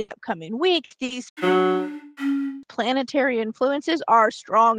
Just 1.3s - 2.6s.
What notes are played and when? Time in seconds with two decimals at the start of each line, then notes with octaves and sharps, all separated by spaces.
1.37 D#4
1.41 F#3 D4
2.19 C#4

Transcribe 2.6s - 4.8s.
planetary influences are strong